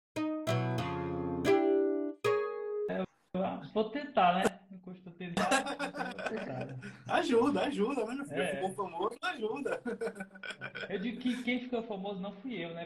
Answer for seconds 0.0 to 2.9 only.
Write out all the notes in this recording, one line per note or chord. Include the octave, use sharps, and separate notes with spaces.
D#4
B2 F#3 E4
F2 C#3 F3
D4 E4 G4
G#4 A#4 C#5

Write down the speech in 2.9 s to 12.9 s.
Vou tentar, né? Não custa tentar. Ajuda, ajuda, né? meu filho? É. Ficou famoso, ajuda. Eu digo que quem ficou famoso não fui eu, né?